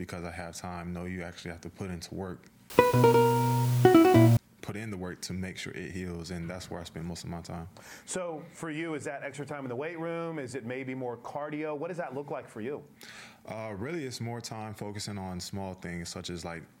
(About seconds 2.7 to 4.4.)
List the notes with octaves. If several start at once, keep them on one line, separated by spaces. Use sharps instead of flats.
B4
B2 B4
A#4
A#4
F#4
E4
F#4
A#2 E4